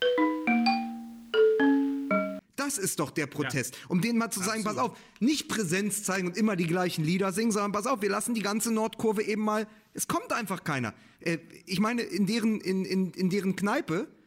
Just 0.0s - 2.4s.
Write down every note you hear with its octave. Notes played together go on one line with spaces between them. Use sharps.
B4
D#4
A#3
G5
A4
C#4
G3